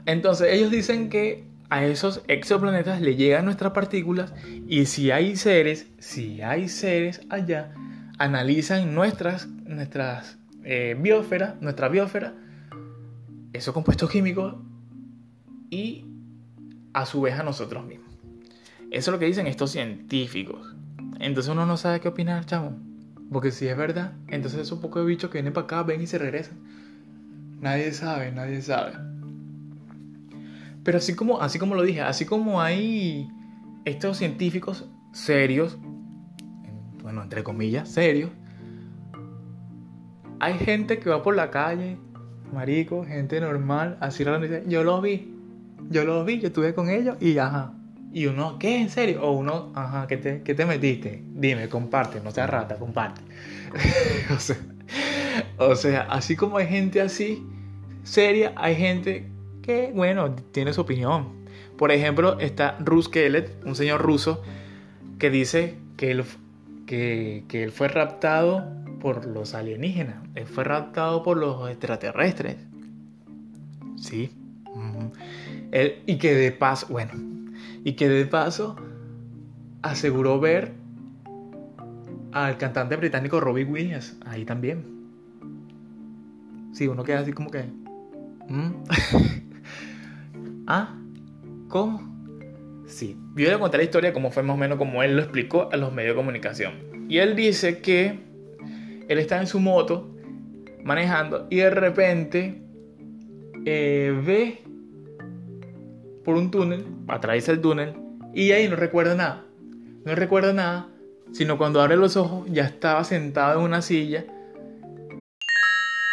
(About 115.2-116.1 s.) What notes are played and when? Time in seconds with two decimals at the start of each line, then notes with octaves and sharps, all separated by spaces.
115.41 F7
115.49 A#6
115.56 G#6
115.63 E6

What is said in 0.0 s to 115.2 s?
Entonces, ellos dicen que a esos exoplanetas le llegan nuestras partículas y si hay seres, si hay seres allá, analizan nuestras, nuestras eh, biosfera, nuestra biosfera, esos compuestos químicos y a su vez a nosotros mismos. Eso es lo que dicen estos científicos. Entonces uno no sabe qué opinar, chavo. Porque si es verdad, entonces esos pocos bichos que vienen para acá ven y se regresan. Nadie sabe, nadie sabe. Pero así como, así como lo dije, así como hay estos científicos serios, bueno, entre comillas, serios, hay gente que va por la calle, marico, gente normal, así dice, yo lo vi, yo los vi, yo estuve con ellos y ajá. Y uno, ¿qué? ¿En serio? O uno, ajá, ¿qué te, qué te metiste? Dime, comparte, no seas rata, comparte. o, sea, o sea, así como hay gente así, seria, hay gente que, bueno, tiene su opinión. Por ejemplo, está Rus Kelet, un señor ruso, que dice que él, que, que él fue raptado por los alienígenas. Él fue raptado por los extraterrestres. Sí y que de paso, bueno, y que de paso aseguró ver al cantante británico Robbie Williams ahí también. Sí, uno queda así como que... ¿Mm? ¿Ah? ¿Cómo? Sí, yo a contar la historia como fue más o menos como él lo explicó a los medios de comunicación. Y él dice que él está en su moto manejando y de repente eh, ve por un túnel, atraviesa el túnel y ahí no recuerda nada. No recuerda nada, sino cuando abre los ojos ya estaba sentado en una silla